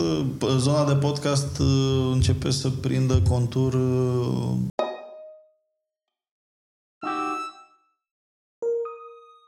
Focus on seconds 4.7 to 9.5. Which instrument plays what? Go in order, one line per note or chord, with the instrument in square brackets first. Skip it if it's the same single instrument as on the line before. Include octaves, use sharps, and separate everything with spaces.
[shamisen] D#5
[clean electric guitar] D#4 F#4 G4 [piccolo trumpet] E6
[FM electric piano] A#4
D#6